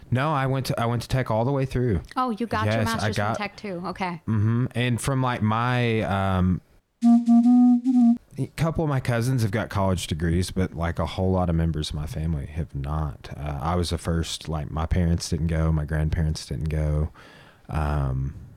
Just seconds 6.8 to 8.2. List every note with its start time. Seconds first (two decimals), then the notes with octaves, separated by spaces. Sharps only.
7.02 A#3
7.27 A#3
7.44 B3
7.85 C4
7.93 B3
8.01 A#3